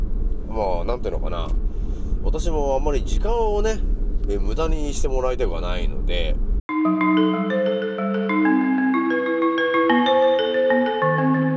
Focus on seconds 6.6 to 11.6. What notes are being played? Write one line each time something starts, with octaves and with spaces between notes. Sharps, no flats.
D#4
F#3
D#4
A4
G3
C5
A4
A4
G3
A4
D#4
C4
C4
C4
E4
B4
E4
E4
B4
E4
B3
C5
C5
A4
C5
B3
A4
D#3
C4
D#3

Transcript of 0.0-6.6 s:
まあ、なんていうのかな。私もあんまり時間をね、えー、無駄にしてもらいたくはないので、